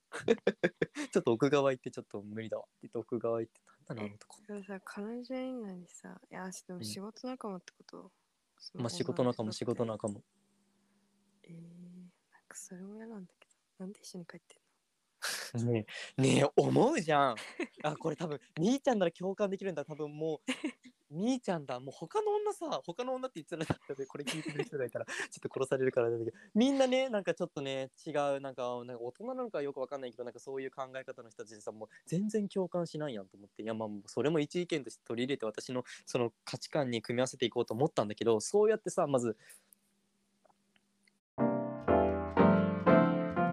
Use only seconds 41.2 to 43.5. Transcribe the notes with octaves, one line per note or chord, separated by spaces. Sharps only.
C3 E3 A#3 D4
E2 E3 G3 D4 F4 A4
G2 F3 A3 D4 G4 A#4
D3 F3 A3 C4 E4 A4 C5
F3 F4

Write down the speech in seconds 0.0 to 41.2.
ちょっと奥側行ってちょっと無理だわって言って奥側行ってなんだなあの男。でもさ彼女いんのにさいやでも仕事仲間ってこと、そのまあ仕事仲も仕事仲もえー、なんかそれも嫌なんだけど。なんで一緒に帰ってんねえねえ思うじゃん。あこれ多分 兄ちゃんなら共感できるんだ。多分もう兄ちゃんだ。もう他の女さ他の女って言ってなかったでこれ聞いてる人だから。ちょっと殺されるからだけど。みんなねなんかちょっとね違うなんかなんか大人なのかよくわかんないけどなんかそういう考え方の人たちでさもう全然共感しないやんと思って。いやまあそれも一意見として取り入れて私のその価値観に組み合わせていこうと思ったんだけどそうやってさまず